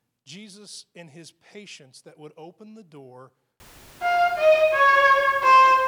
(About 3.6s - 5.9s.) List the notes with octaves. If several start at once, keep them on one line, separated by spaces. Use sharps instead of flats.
F5
D#5
C#5
C5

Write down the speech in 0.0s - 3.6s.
Jesus and his patience that would open the door